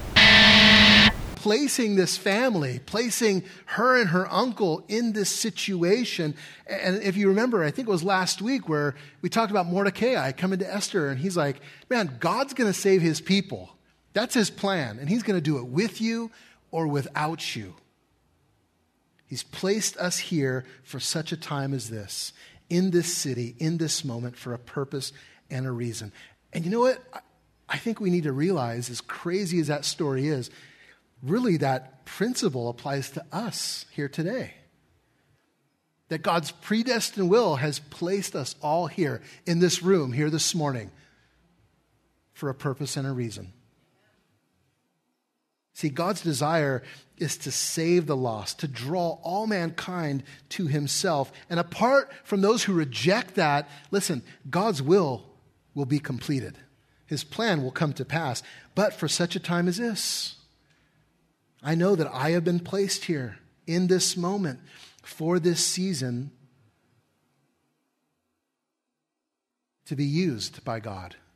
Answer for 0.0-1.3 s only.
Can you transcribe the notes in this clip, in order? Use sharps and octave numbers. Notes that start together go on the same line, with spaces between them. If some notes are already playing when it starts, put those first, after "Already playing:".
G#2 A3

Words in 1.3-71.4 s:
placing this family, placing her and her uncle in this situation. And if you remember, I think it was last week where we talked about Mordecai coming to Esther and he's like, man, God's going to save his people. That's his plan. And he's going to do it with you or without you. He's placed us here for such a time as this, in this city, in this moment, for a purpose and a reason. And you know what? I think we need to realize, as crazy as that story is, really that principle applies to us here today. That God's predestined will has placed us all here in this room, here this morning, for a purpose and a reason. See, God's desire is to save the lost, to draw all mankind to himself. And apart from those who reject that, listen, God's will will be completed. His plan will come to pass. But for such a time as this, I know that I have been placed here in this moment for this season to be used by God